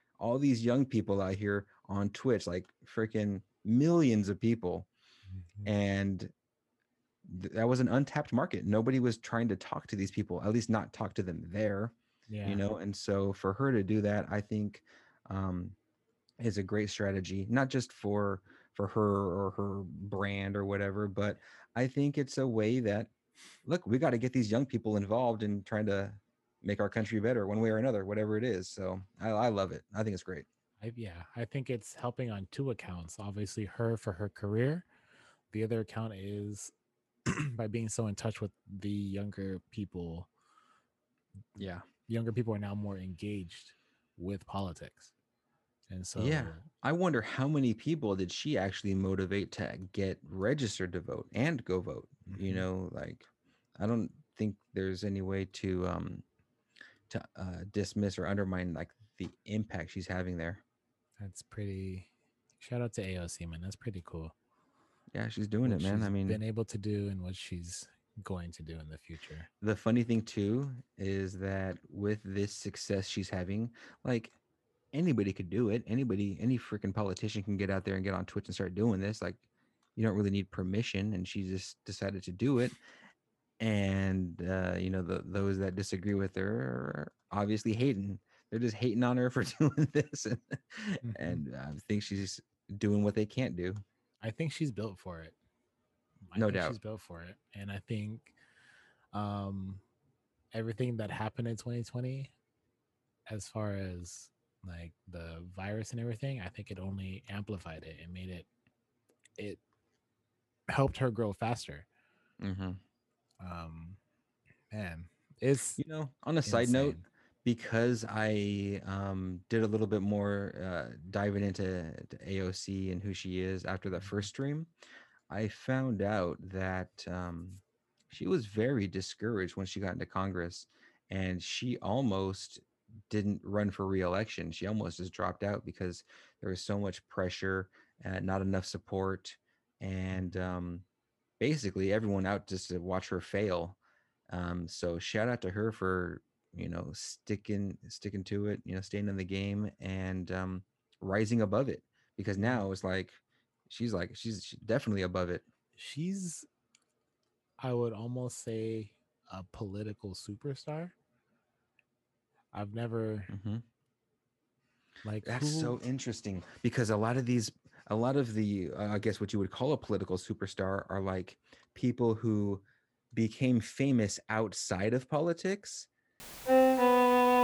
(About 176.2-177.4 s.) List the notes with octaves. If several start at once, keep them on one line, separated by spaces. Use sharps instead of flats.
C4
B3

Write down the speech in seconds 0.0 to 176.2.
All these young people out here on twitch like freaking millions of people. Mhm. and th- that was an untapped market nobody was trying to talk to these people at least not talk to them there yeah. you know and so for her to do that i think um is a great strategy not just for for her or her brand or whatever but i think it's a way that look we got to get these young people involved in trying to make our country better one way or another whatever it is so i, I love it i think it's great I, yeah, I think it's helping on two accounts. Obviously, her for her career. The other account is by being so in touch with the younger people. yeah Younger people are now more engaged with politics, and so Yeah. i wonder how many people did she actually motivate to get registered to vote and go vote you Mhm. know like i don't think there's any way to um to uh dismiss or undermine like the impact she's having there that's pretty. Shout out to AOC, man. That's pretty cool. Yeah she's doing it man. i mean been able to do and what she's going to do in the future. the funny thing too is that with this success she's having like anybody could do it. Anybody any freaking politician can get out there and get on twitch and start doing this. Like you don't really need permission and she just decided to do it. And uh you know the those that disagree with her are obviously hating. They're just hating on her for doing this. And, Mhm. and i think she's doing what they can't do I think she's built for it. I No think doubt. she's built for it, and I think um, everything that happened in 2020, as far as like the virus and everything, I think it only amplified it and made it. It helped her grow faster. hmm Um, man, it's you know on a side note insane. Because I um, did a little bit more uh, diving into to AOC and who she is after the first stream, I found out that um, she was very discouraged when she got into Congress, and she almost didn't run for reelection. She almost just dropped out because there was so much pressure, and not enough support, and um, basically everyone out just to watch her fail. Um, so shout out to her for you know sticking sticking to it you know staying in the game and um rising above it because now it's like she's like she's she's definitely above it she's, I would almost say, a political superstar. I've never Mhm. like that's who- so interesting because a lot of these a lot of the uh, i guess what you would call a political superstar are like people who became famous outside of politics